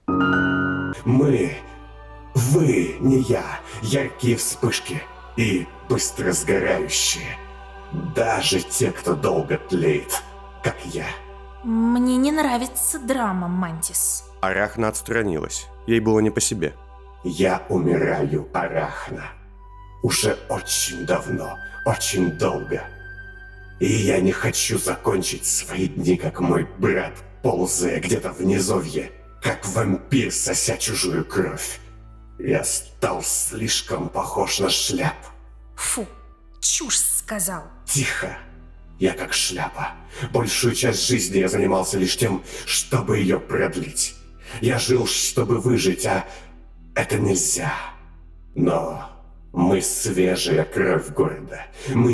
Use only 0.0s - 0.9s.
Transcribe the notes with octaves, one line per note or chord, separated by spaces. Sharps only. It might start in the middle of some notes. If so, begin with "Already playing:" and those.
F#2 C#3 F#3 D#6
F6
F#6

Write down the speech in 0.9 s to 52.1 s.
мы... Вы, не я. Яркие вспышки. И быстро сгорающие. Даже те, кто долго тлеет, как я. Мне не нравится драма, Мантис. Арахна отстранилась. Ей было не по себе. Я умираю, Арахна. Уже очень давно очень долго. И я не хочу закончить свои дни, как мой брат, ползая где-то в низовье, как вампир, сося чужую кровь. Я стал слишком похож на шляп. Фу, чушь сказал. Тихо. Я как шляпа. Большую часть жизни я занимался лишь тем, чтобы ее продлить. Я жил, чтобы выжить, а это нельзя. Но мы свежая кровь города. Мы